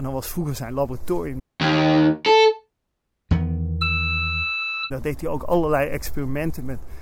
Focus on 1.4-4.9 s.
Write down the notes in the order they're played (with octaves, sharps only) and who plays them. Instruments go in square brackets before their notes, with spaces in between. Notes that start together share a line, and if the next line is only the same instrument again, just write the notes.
[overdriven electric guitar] D#2
A4
[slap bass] E2 D#3 B3
[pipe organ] E6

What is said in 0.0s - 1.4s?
Dat was vroeger zijn laboratorium.